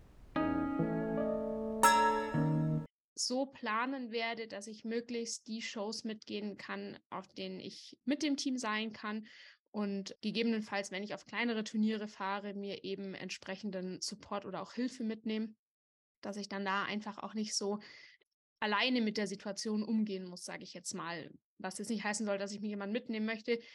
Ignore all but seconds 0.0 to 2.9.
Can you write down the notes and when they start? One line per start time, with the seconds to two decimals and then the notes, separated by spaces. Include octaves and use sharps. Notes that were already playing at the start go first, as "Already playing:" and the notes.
0.36 E2 C#4 D#4 D#6
0.79 E3 A3
1.18 D5 D#5
1.83 D4 A4 C#5 A#5 E6 G#6
2.34 D#3 A#3 C#4